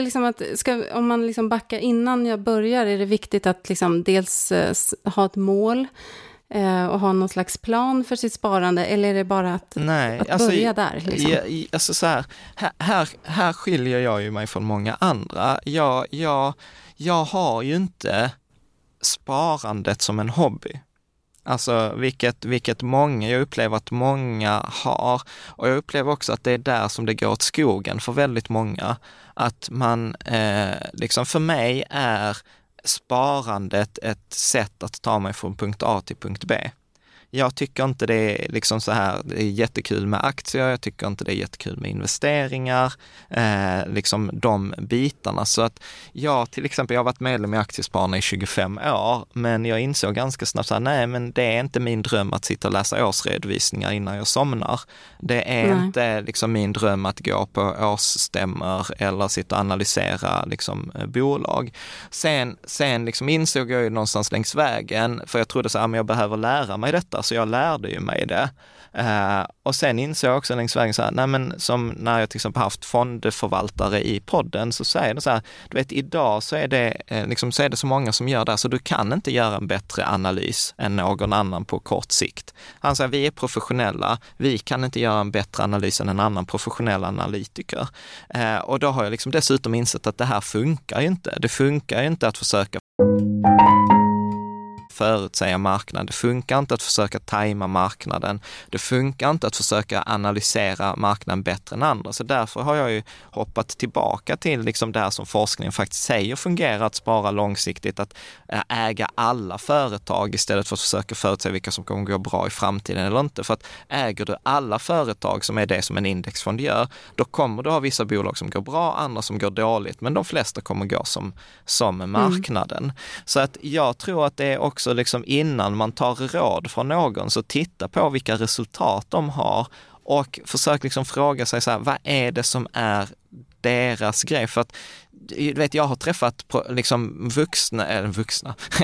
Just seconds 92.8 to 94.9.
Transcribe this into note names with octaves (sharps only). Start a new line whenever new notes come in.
G#2 B4
G#2 G5
A#5
B5
G#3 A#5